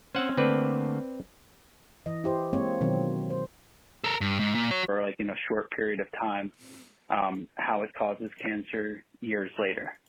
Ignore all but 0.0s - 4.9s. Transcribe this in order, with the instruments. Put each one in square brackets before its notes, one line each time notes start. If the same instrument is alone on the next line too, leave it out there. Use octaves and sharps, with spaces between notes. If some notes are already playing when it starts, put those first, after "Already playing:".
[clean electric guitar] C4 C#4 [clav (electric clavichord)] C5 F#5
[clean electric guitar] D3 A3 A#3 [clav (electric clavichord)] C4 B4 D5
[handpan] E3 D#5
E4 G4 C5
G#3 A#3 C4 C#5
B2 D#3 F#3 C4
C5
[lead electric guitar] A4 A#4
G2
G#2
A#2
F#4 C#5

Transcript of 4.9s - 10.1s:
or like in a short period of time, um, how it causes cancer years later.